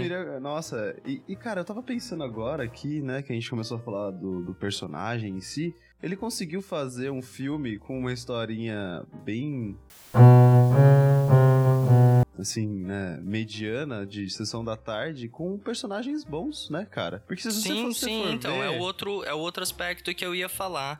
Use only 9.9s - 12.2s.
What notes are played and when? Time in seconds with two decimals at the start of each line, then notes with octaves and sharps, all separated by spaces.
10.15 B2
10.71 C#3
11.27 C3
11.83 B2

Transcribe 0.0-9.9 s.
iria... Nossa, e, e, cara, eu tava pensando agora aqui, né, que a gente começou a falar do, do personagem em si, ele conseguiu fazer um filme com uma historinha bem